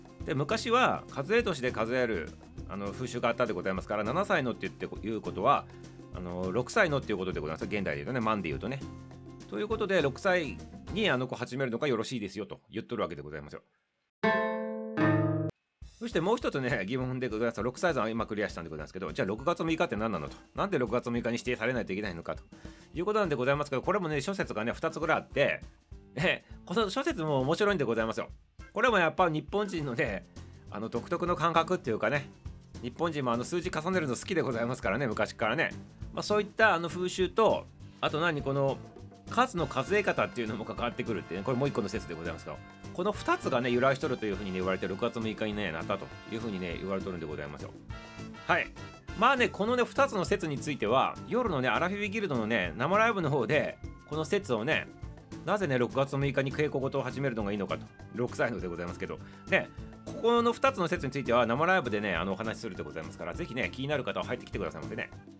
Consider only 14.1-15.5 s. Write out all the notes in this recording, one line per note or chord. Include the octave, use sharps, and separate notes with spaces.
A3 C5
A2 D#3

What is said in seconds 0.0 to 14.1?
で昔は数え年で数える あの風習があったでございますから7歳のって言っていうことは あの6歳のっていうことでございます現代で言うとね万で言うとね。ということで6歳 にあの子始めるのがよろしいですよと言っとるわけでございますよ。